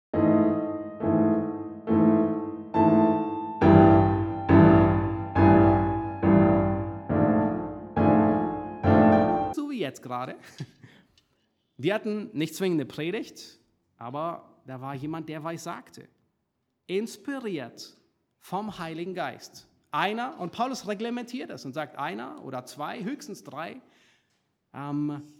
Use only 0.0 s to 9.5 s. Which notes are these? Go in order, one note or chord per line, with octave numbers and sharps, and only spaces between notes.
G#2 E3 A3 D#5
G#2 E3 A3
G#2 E3 A3
G#2 E3 A3 A5
A1 G2 E3 G3 G5
A1 G2 E3 G3
A1 G2 E3 G3 G#5
A1 G2 E3 G3
A#1 G#2 F3 A3 D4
A#1 G#2 F3 A3 D4 G#5
A#1 G#2 F3 A3 D4 G5
G5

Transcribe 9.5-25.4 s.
so wie jetzt gerade, die hatten nicht zwingende Predigt, aber da war jemand, der weiß sagte, inspiriert vom Heiligen Geist. Einer, und Paulus reglementiert das und sagt einer oder zwei, höchstens drei, ähm,